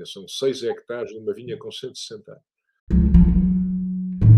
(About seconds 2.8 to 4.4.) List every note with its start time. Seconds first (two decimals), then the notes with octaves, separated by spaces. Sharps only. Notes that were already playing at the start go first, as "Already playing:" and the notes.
2.91 C#2 F3
3.14 F3
3.28 F#3
4.21 A2 D#3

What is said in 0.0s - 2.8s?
São 6 hectares de uma vinha com 160 anos.